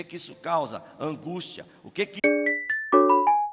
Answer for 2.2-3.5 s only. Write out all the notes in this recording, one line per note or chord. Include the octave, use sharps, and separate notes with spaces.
D4 G#4 D5 C#7
B6
A6
D4 F#4 A4 C#5 D6
B5
G#5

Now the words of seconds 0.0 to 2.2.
que isso causa? Angústia. O que que